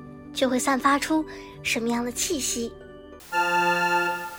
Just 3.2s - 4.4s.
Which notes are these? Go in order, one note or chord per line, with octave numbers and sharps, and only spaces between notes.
F3 A5 F6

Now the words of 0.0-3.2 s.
就会散发出什么样的气息。